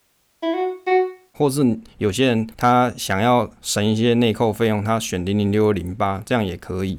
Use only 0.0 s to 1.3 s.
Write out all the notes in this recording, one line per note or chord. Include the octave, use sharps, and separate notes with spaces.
E4
F#4
F#4